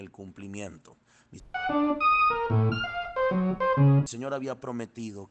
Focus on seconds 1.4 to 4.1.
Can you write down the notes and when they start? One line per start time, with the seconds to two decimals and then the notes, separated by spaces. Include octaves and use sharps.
1.54 F#5
1.69 D4
2.00 D#6
2.30 A#4
2.50 A2
2.72 F6
2.84 F5
3.16 C5
3.31 F#3
3.60 C5
3.77 C#3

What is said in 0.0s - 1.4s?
el cumplimiento. Mi